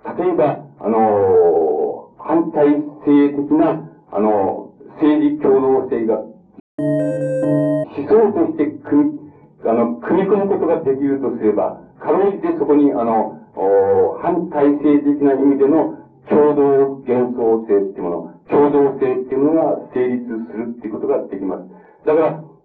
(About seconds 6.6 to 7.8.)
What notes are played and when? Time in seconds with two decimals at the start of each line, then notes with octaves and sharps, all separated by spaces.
6.78 D3 D#5
7.00 C5
7.11 D3
7.21 C5
7.42 D3 D#5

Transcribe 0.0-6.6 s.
例えば、あのー、反対性的な、あのー、政治共同性が思